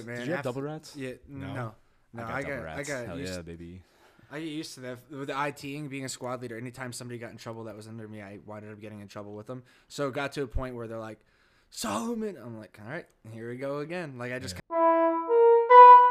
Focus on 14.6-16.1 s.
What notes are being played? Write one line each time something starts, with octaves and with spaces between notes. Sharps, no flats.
E4
A#4
B4